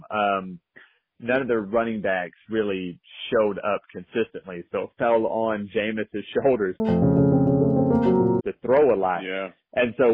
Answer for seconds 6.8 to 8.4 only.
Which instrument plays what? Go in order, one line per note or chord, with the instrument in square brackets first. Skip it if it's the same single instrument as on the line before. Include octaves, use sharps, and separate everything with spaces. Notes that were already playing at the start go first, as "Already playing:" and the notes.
Already playing: [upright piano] A3
F2
C#3
C#3
C4
C#3
A3
C4
A#3
F#3
A#2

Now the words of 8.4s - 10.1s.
to throw a lot. yeah. And so